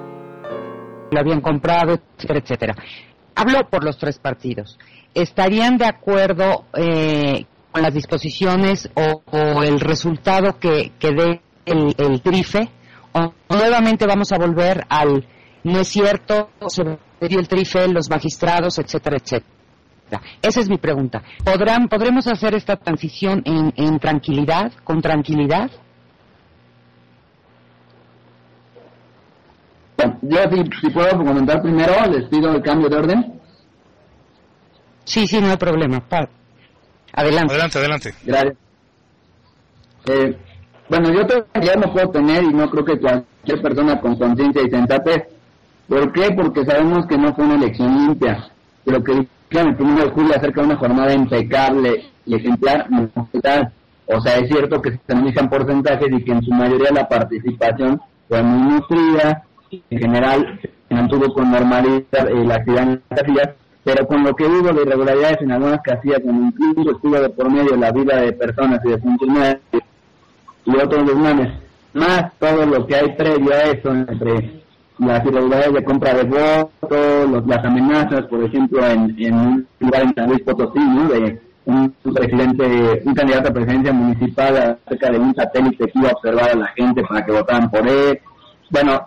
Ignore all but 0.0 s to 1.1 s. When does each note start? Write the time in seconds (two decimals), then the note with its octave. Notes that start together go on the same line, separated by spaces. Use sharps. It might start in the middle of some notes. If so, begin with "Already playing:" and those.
Already playing: C#3 F3 A3
0.44 D5
0.49 A#2 F#3 A3 C4 C#5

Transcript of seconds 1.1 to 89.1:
lo habían comprado, etcétera, etcétera. Hablo por los tres partidos. ¿Estarían de acuerdo eh, con las disposiciones o, o el resultado que, que dé el, el TRIFE? ¿O nuevamente vamos a volver al no es cierto, se dio el TRIFE, los magistrados, etcétera, etcétera? Esa es mi pregunta. ¿Podrán, ¿Podremos hacer esta transición en, en tranquilidad, con tranquilidad? Yo, si, si puedo comentar primero, les pido el cambio de orden. Sí, sí, no hay problema. Pa- Adelante. Adelante, adelante. Gracias. Eh, bueno, yo todavía no puedo tener y no creo que cualquier persona con conciencia y sensatez. ¿Por qué? Porque sabemos que no fue una elección limpia. Pero que dijeron el primero de julio acerca de una jornada impecable y ejemplar, no tal. O sea, es cierto que se analizan porcentajes y que en su mayoría la participación fue muy nutrida. En general, se mantuvo con normalidad eh, la actividad en las casillas, pero con lo que hubo de irregularidades en algunas casillas, como incluso estuvo de por medio la vida de personas y de funcionarios y otros desmanes, más todo lo que hay previo a eso entre las irregularidades de compra de votos, las amenazas, por ejemplo, en, en un lugar en San Luis Potosí. De un, presidente, un candidato a presidencia municipal acerca de un satélite que iba a observar a la gente para que votaran por él. Bueno,